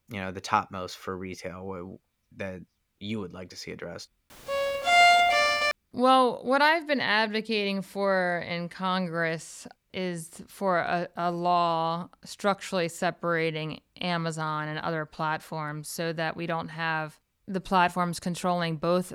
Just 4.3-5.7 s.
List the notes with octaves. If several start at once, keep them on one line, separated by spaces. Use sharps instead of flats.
C#5
F5
D5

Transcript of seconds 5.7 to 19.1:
Well, what I've been advocating for in Congress is for a, a, law structurally separating Amazon and other platforms so that we don't have the platforms controlling both